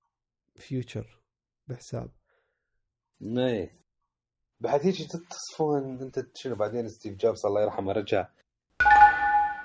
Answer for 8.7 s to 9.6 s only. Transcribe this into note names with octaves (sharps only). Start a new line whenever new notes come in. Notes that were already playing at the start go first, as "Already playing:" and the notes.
F#6
G#5
A6
G#5
F#6